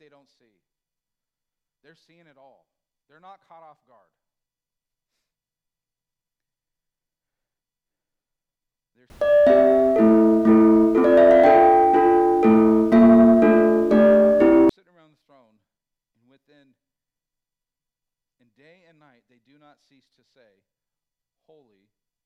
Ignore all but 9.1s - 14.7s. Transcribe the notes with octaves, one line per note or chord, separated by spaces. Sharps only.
D5
C4 G4 E5
A3 E4 A4
A3 E4 A4
C4 F4 A4
D5
E5
F5
D4 F4 A4 G5
D4 F4 A4
A3 E4 A4
A#3 F4 A4 E5
A3 D4 F4 A4
A3 D4 G4 D5
C4 E4 G4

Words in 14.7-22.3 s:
sitting around the throne, and within, and day and night, they do not cease to say, Holy,